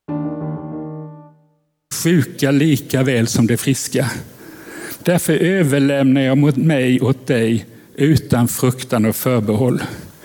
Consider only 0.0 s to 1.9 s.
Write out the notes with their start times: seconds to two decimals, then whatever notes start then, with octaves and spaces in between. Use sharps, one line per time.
0.08 D#2 D4
0.24 D#3
0.41 D#2
0.56 D#2
0.72 D#3